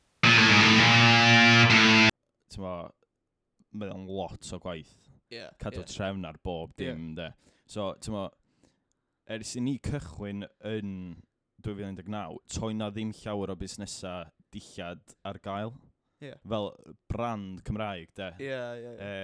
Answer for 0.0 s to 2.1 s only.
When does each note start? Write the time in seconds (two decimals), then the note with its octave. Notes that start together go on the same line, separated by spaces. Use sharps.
0.25 A#2
0.37 A2
0.49 G#2
0.61 A2
0.79 A#2
1.70 A2